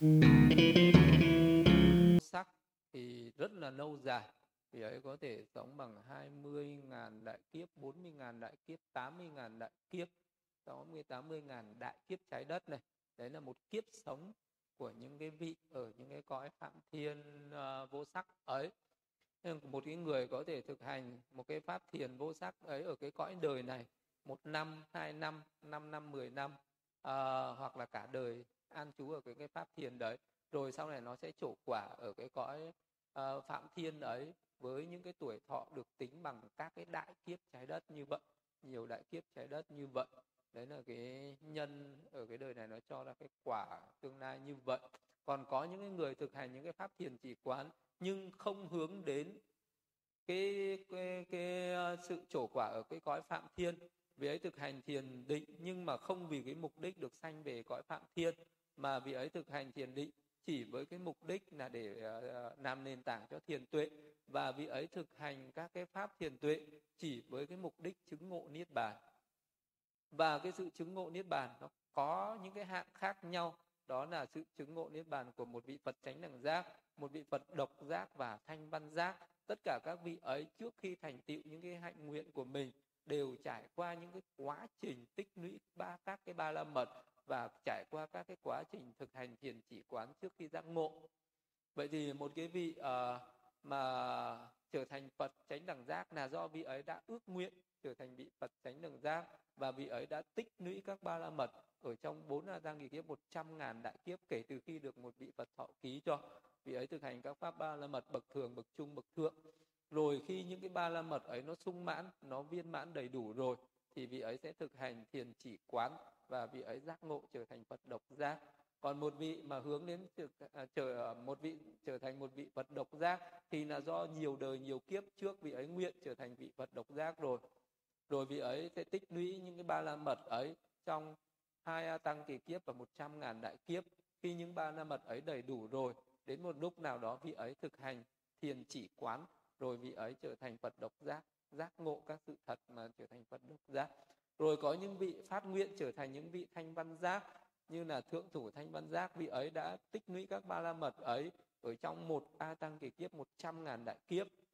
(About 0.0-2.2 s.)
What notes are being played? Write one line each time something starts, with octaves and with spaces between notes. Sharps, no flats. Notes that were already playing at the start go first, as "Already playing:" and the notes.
Already playing: D#3
C#2 B2
D#3
E3
F3
D#2 C#3 F#3
D3
D#3
E3
C#2 C#3 F3